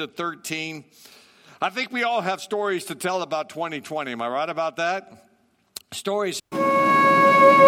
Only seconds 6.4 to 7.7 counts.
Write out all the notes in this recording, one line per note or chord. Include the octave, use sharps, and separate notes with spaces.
C#5